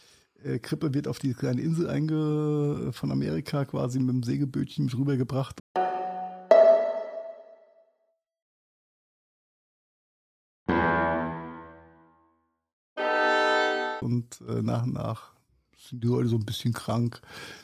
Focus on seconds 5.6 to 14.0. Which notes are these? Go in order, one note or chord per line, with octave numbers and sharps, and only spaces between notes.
F#3
E5
E2
B3 D#4 G4 A4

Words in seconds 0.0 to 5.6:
Äh, Krippe wird auf die kleine Insel einge von Amerika quasi mit dem Sägebötchen rübergebracht